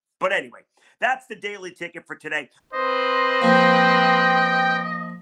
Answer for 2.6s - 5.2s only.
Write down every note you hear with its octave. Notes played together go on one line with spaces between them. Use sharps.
C4 B4 C5 D#5
F3 A#3 G5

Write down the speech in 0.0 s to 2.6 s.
But anyway, that's the daily ticket for today.